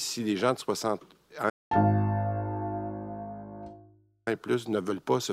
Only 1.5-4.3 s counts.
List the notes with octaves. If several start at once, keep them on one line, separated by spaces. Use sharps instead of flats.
G#1 F5 A5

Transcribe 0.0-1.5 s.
si les gens de 60 ans